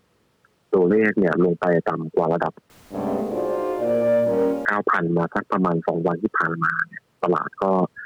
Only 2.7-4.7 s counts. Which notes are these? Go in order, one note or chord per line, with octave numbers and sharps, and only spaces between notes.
G2 C3 G#3 A3 B3 C#4
D#4 F4 F#4 G#4 C5 D5
A#2 D5
G3 C#4 F4 A#4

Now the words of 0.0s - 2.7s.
ตัวเลขเนี่ยลงไปต่ำกว่าระดับ